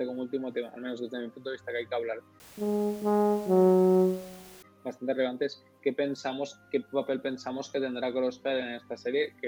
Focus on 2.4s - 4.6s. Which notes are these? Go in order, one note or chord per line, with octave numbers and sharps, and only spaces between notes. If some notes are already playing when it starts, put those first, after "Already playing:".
G#3
G#3
F#3